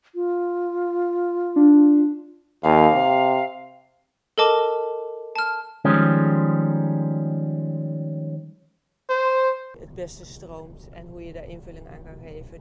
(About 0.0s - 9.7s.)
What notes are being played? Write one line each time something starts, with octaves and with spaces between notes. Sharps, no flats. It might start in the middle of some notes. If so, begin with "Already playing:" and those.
F4
D4
D#2 F5
C3
A4 A#4 D#5 A5 D6
A5 F6
D#3 F3 G3 G#3 C#4
C5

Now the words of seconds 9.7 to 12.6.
het beste stroomt. En hoe je daar invulling aan kan geven.